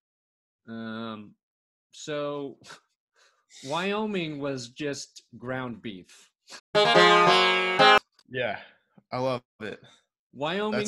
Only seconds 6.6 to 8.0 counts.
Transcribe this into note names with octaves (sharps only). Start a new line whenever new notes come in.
G#3
A#3
F3 G#3
F#3 A#3
G#3 C4